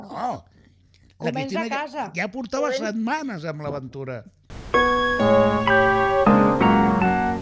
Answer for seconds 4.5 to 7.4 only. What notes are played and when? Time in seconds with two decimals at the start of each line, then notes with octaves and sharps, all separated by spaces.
4.74 B3 C#6 G#6
5.20 A2 G#3 C#5
5.67 G4 B5 G6
6.26 C#3 G#3 A#3 C4 D4 G5 A5 D#6
6.60 C#2 G#2 F#3 A#3 C#4 F#5 A#5
7.02 F#2 A#3 F#5 A5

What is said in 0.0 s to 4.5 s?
no. La Comença a Cristina casa. Ja, ja portava Comença- setmanes amb l'aventura.